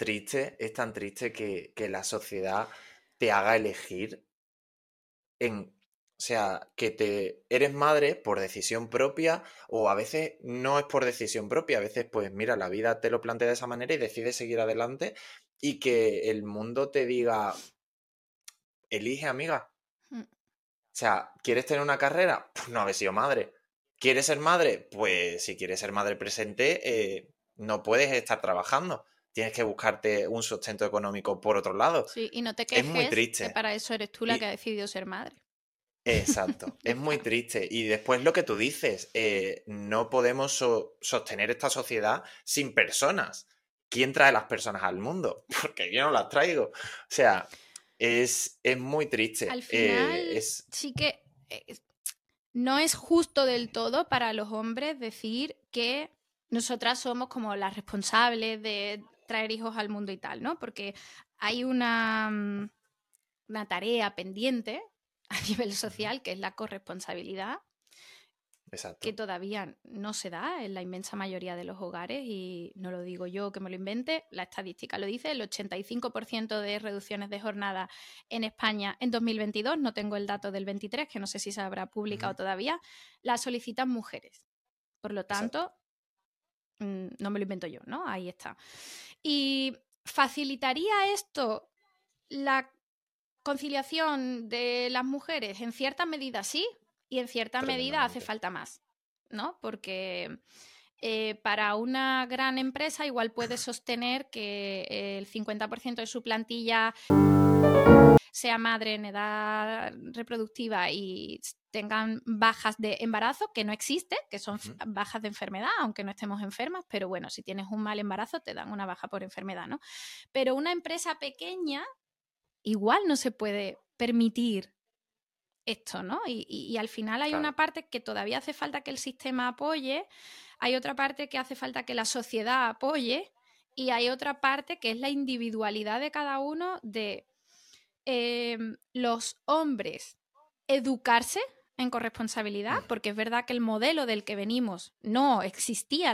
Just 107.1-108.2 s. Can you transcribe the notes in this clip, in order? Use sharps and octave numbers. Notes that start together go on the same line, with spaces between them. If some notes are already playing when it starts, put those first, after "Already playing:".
Already playing: G2 D3 G3 D4 A4
D5
C#5
D2 C#3 E3 A3 C#4 A#4